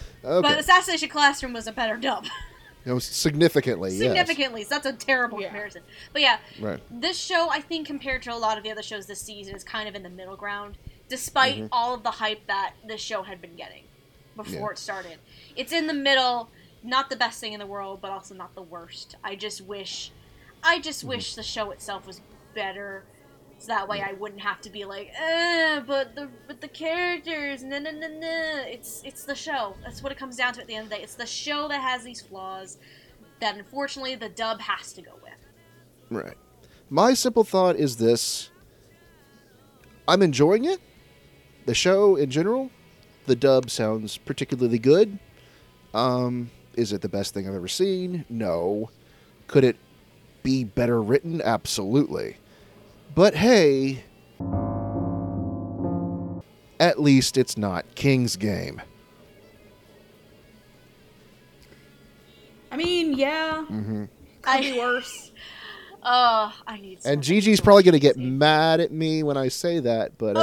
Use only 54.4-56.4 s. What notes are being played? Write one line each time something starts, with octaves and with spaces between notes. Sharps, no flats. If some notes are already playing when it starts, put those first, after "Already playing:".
Already playing: G#1 F#2 F3
G#1
F#2 F3
G#1
F#2
F3